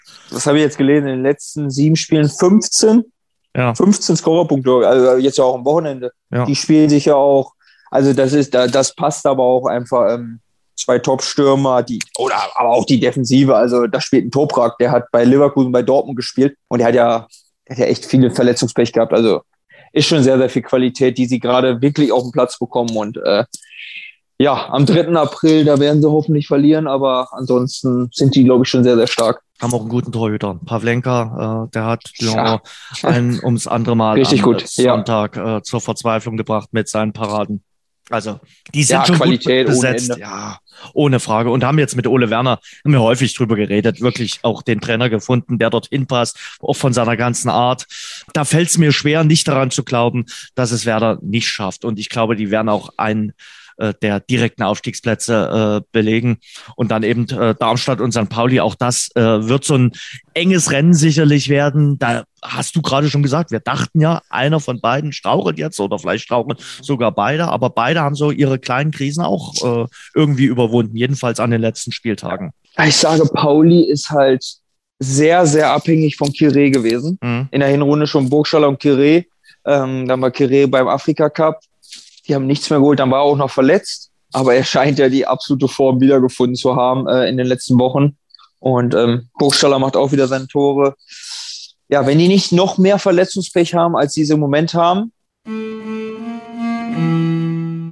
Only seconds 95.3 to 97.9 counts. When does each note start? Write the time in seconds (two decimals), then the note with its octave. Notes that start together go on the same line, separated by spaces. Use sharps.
95.47 A3
95.83 A3
96.19 A#3
96.55 A#3
96.92 E3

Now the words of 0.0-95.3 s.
was habe ich jetzt gelesen, in den letzten sieben Spielen 15. Ja. 15 Scorerpunkte, also jetzt ja auch am Wochenende. Ja. Die spielen sich ja auch, also das ist, das passt aber auch einfach. Ähm, zwei Top-Stürmer, die, oder aber auch die Defensive, also da spielt ein Toprak, der hat bei Leverkusen, bei Dortmund gespielt und der hat ja, der hat ja echt viele Verletzungspech gehabt. Also ist schon sehr, sehr viel Qualität, die sie gerade wirklich auf den Platz bekommen und äh, ja, am 3. April, da werden sie hoffentlich verlieren, aber ansonsten sind die, glaube ich, schon sehr, sehr stark. Haben auch einen guten Torhüter. Pavlenka, äh, der hat Lyon ja. ein ums andere Mal Richtig am gut. Sonntag ja. äh, zur Verzweiflung gebracht mit seinen Paraden. Also, die sind ja, schon Qualität gut besetzt. Ja, ohne Frage. Und haben jetzt mit Ole Werner, haben wir häufig drüber geredet, wirklich auch den Trainer gefunden, der dorthin passt, auch von seiner ganzen Art. Da fällt es mir schwer, nicht daran zu glauben, dass es Werder nicht schafft. Und ich glaube, die werden auch ein äh, der direkten Aufstiegsplätze äh, belegen. Und dann eben äh, Darmstadt und St. Pauli, auch das äh, wird so ein enges Rennen sicherlich werden. Da hast du gerade schon gesagt, wir dachten ja, einer von beiden strauchelt jetzt oder vielleicht strauchen sogar beide, aber beide haben so ihre kleinen Krisen auch äh, irgendwie überwunden, jedenfalls an den letzten Spieltagen. Ich sage, Pauli ist halt sehr, sehr abhängig von Kiré gewesen. Mhm. In der Hinrunde schon Burgstaller und Kiré. Ähm, dann war Kiré beim Afrika Cup die haben nichts mehr geholt, dann war er auch noch verletzt. Aber er scheint ja die absolute Form wiedergefunden zu haben äh, in den letzten Wochen. Und ähm, Burgstaller macht auch wieder seine Tore. Ja, wenn die nicht noch mehr Verletzungspech haben, als sie im Moment haben,